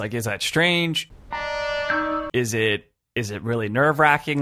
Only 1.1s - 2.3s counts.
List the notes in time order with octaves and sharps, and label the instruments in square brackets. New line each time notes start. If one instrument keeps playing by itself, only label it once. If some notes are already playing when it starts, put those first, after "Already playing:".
[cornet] D4 [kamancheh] D5 D#5 [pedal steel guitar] A#5
[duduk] D#4 [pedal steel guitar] C#6 E6 G6